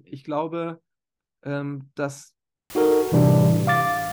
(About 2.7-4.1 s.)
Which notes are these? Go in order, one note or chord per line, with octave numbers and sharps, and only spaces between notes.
D#4 F#4 A4 A#4
A2 C3 E3 G3 D4
F5 D6 A6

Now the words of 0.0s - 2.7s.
Ich glaube, ähm, dass,